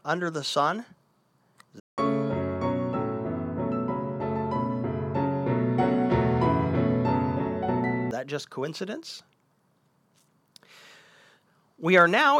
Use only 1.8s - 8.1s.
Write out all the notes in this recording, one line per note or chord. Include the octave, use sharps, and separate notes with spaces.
C#3 A3 C#4 C#6
F#2 F#3 C#4
B2 F#3 C#4 C#6
A2 F#3 A3 C#4 E6
F#2 E3 B3
B2 F#3 A3 C#4
E6
C#3 F#3 A3 C#4 B5
F#2 C#3 A3 C#4 A5
A5
B2 A3 C#4 B5
F#2 C#3 A3
C#3 F#3 C#4 A5
B2 F#3 A3
B2 F#3 A3 C#4 F#5
E2 B2 F#3 A3
F#2 C#3 E3 B5
B2 A3 C#4
F#2 C#3 F#3 B3 A5
F#2 F#3 A3 C#4
F#5
B2 F#3 A3 A5
B6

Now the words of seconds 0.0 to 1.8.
under the sun. Is